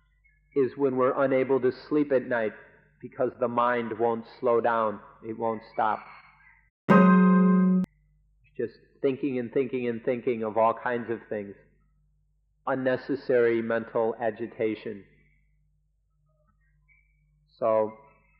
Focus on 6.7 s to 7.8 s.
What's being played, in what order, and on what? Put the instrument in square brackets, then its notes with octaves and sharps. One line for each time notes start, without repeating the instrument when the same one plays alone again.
[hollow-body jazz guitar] F#3 [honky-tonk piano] G#3 C5 D#6